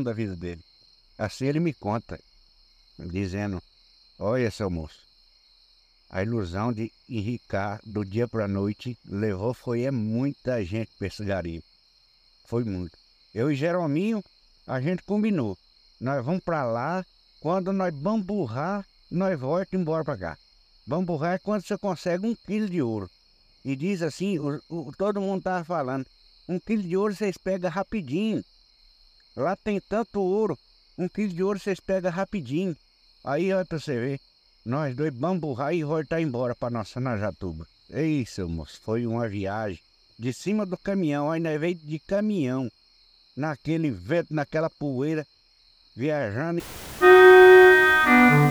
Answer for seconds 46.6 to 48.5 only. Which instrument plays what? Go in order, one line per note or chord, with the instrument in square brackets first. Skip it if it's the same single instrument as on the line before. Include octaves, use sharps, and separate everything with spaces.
[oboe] D#4 [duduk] F#4
[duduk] B3 [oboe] D4
[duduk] D3